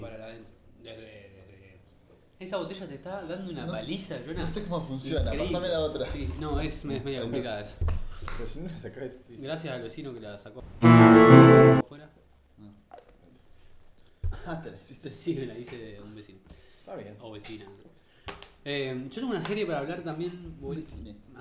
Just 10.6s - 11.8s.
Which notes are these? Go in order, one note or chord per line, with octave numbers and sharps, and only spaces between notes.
A#2 E3
A2
A3
C3 E3
A3
A2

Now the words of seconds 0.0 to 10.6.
para el adentro. Desde, desde- Esa botella te está dando una No sé- paliza, Jonah. no sé cómo funciona, Increíble. pasame la otra. Sí, no, es, es media complicada esa. Pero si no la sacás, Gracias al vecino que la sacó